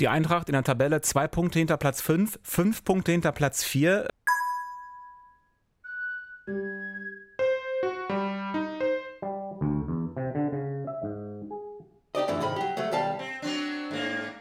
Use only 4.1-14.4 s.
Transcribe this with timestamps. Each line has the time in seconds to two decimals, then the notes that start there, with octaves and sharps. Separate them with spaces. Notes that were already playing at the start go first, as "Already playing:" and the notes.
4.27 B5 G#6
5.84 F#6
6.47 G3 G#6
7.39 C5
7.83 F#4
8.09 G3
8.54 D#4
8.80 C5
9.22 G3
9.61 D2
9.88 E2
10.17 C3
10.35 D3
10.52 C#3
10.87 E5
11.03 G#2
11.51 G#4
12.15 D#4 G4 D5 D#5
12.28 F#2 D3 E3 F#3 A3
12.41 C2 G#2 D#3 B5
12.56 F#3 G4
12.77 F#3 A3
12.91 B1 D#3 G3 F5 A5
13.19 C4
13.42 F#3 C4 D4
13.91 G#2 A#3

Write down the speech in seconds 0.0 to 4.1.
Die Eintracht in der Tabelle zwei Punkte hinter Platz fünf, fünf Punkte hinter Platz vier.